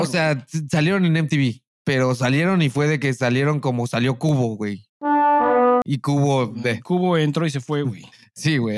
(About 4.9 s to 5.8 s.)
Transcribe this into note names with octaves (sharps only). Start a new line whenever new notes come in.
D4
B3